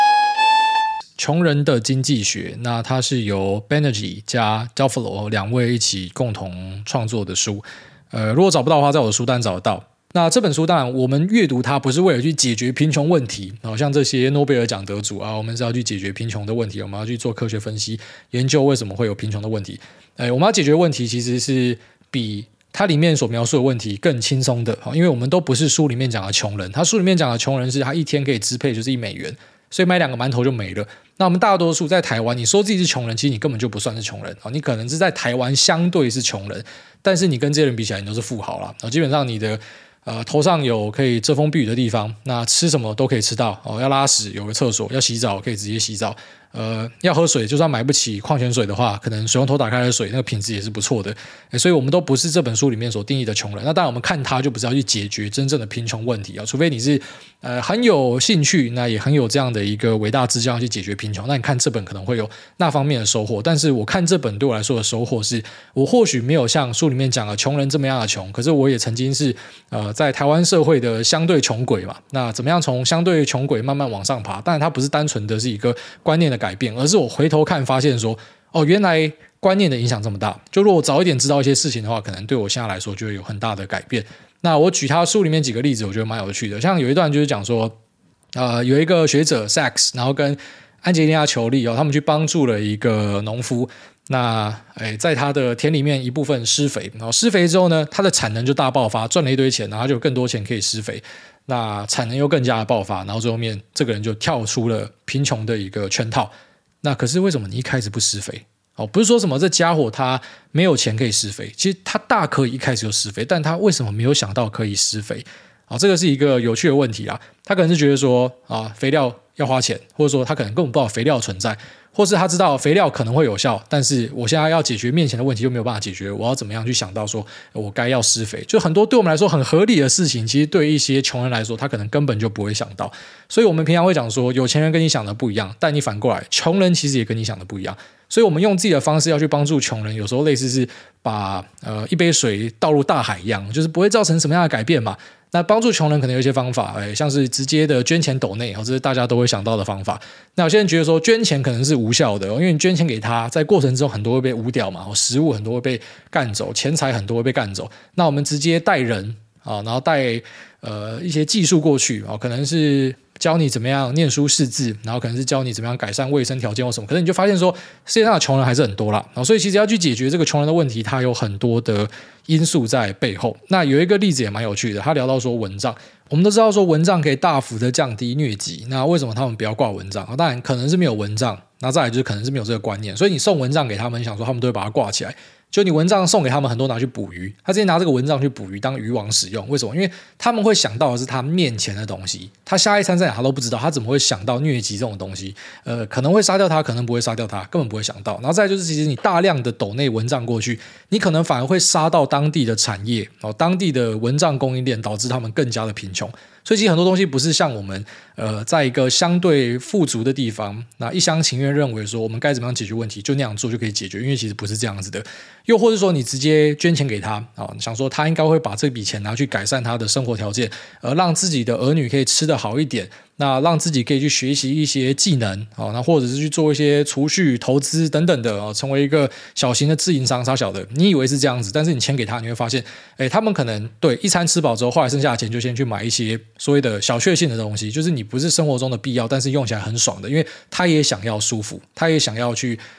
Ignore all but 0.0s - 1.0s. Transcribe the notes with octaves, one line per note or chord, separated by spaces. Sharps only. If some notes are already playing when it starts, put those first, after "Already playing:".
Already playing: G#5
A5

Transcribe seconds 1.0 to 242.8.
穷人的经济学。那它是由 Banerjee 加 Duffalo 两位一起共同创作的书。呃，如果找不到的话，在我的书单找得到。那这本书当然，我们阅读它不是为了去解决贫穷问题，好像这些诺贝尔奖得主啊，我们是要去解决贫穷的问题，我们要去做科学分析，研究为什么会有贫穷的问题。哎，我们要解决问题，其实是比。它里面所描述的问题更轻松的，因为我们都不是书里面讲的穷人。他书里面讲的穷人是他一天可以支配就是一美元，所以买两个馒头就没了。那我们大多数在台湾，你说自己是穷人，其实你根本就不算是穷人啊，你可能是在台湾相对是穷人，但是你跟这些人比起来，你都是富豪了。基本上你的。呃，头上有可以遮风避雨的地方，那吃什么都可以吃到哦。要拉屎有个厕所，要洗澡可以直接洗澡。呃，要喝水，就算买不起矿泉水的话，可能水龙头打开的水那个品质也是不错的。所以，我们都不是这本书里面所定义的穷人。那当然，我们看它就不是要去解决真正的贫穷问题啊，除非你是呃很有兴趣，那也很有这样的一个伟大志向去解决贫穷。那你看这本可能会有那方面的收获。但是，我看这本对我来说的收获是，我或许没有像书里面讲的穷人这么样的穷，可是我也曾经是呃在台湾社会的相对穷鬼嘛。那怎么样从相对穷鬼慢慢往上爬？当然，它不是单纯的是一个观念的改变，而是我回头看发现说，哦，原来观念的影响这么大。就如果早一点知道一些事情的话，可能对我现在来说就会有很大的改变。那我举他书里面几个例子，我觉得蛮有趣的。像有一段就是讲说，呃，有一个学者 Sax，然后跟 安吉丽娜·裘丽哦，他们去帮助了一个农夫。那诶，在他的田里面一部分施肥，然后施肥之后呢，他的产能就大爆发，赚了一堆钱，然后就有更多钱可以施肥。那产能又更加的爆发，然后最后面这个人就跳出了贫穷的一个圈套。那可是为什么你一开始不施肥？哦，不是说什么这家伙他没有钱可以施肥，其实他大可以一开始就施肥，但他为什么没有想到可以施肥？啊，这个是一个有趣的问题啊。他可能是觉得说啊，肥料要花钱，或者说他可能根本不知道肥料存在。或是他知道肥料可能会有效，但是我现在要解决面前的问题就没有办法解决，我要怎么样去想到说我该要施肥？就很多对我们来说很合理的事情，其实对一些穷人来说，他可能根本就不会想到。所以我们平常会讲说，有钱人跟你想的不一样，但你反过来，穷人其实也跟你想的不一样。所以我们用自己的方式要去帮助穷人，有时候类似是把呃一杯水倒入大海一样，就是不会造成什么样的改变嘛。那帮助穷人可能有一些方法，哎，像是直接的捐钱抖内，这是大家都会想到的方法。那有些人觉得说捐钱可能是无效的，因为你捐钱给他，在过程中很多会被污掉嘛，食物很多会被干走，钱财很多会被干走。那我们直接带人啊，然后带呃一些技术过去啊，可能是。教你怎么样念书识字，然后可能是教你怎么样改善卫生条件或什么，可是你就发现说世界上的穷人还是很多啦。然后所以其实要去解决这个穷人的问题，它有很多的因素在背后。那有一个例子也蛮有趣的，他聊到说蚊帐，我们都知道说蚊帐可以大幅的降低疟疾，那为什么他们不要挂蚊帐？当然可能是没有蚊帐，那再来就是可能是没有这个观念，所以你送蚊帐给他们，想说他们都会把它挂起来。就你蚊帐送给他们很多拿去捕鱼，他直接拿这个蚊帐去捕鱼当渔网使用。为什么？因为他们会想到的是他面前的东西，他下一餐在哪他都不知道，他怎么会想到疟疾这种东西？呃，可能会杀掉他，可能不会杀掉他，根本不会想到。然后再就是，其实你大量的斗内蚊帐过去，你可能反而会杀到当地的产业哦，当地的蚊帐供应链，导致他们更加的贫穷。所以其实很多东西不是像我们呃，在一个相对富足的地方，那一厢情愿认为说我们该怎么样解决问题，就那样做就可以解决，因为其实不是这样子的。又或者说你直接捐钱给他啊，想说他应该会把这笔钱拿去改善他的生活条件，呃让自己的儿女可以吃得好一点。那让自己可以去学习一些技能，哦，那或者是去做一些储蓄、投资等等的，哦，成为一个小型的自营商，啥小的。你以为是这样子，但是你钱给他，你会发现，哎，他们可能对一餐吃饱之后，后来剩下的钱就先去买一些所谓的小确幸的东西，就是你不是生活中的必要，但是用起来很爽的，因为他也想要舒服，他也想要去。